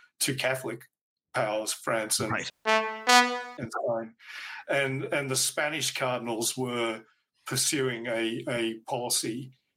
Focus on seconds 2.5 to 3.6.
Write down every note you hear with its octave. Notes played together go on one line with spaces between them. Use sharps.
A3
B3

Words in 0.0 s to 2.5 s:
two Catholic powers, France and, right.